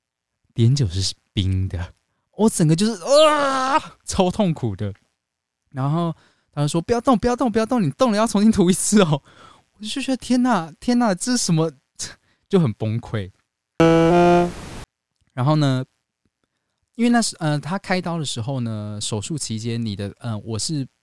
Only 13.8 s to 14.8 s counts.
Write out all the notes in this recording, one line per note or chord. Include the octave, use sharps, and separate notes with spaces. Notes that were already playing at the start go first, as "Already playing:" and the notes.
Already playing: E3
F3